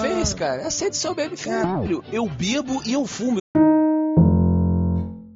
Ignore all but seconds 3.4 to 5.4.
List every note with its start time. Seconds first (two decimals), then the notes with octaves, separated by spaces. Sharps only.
3.55 D#4
4.17 F1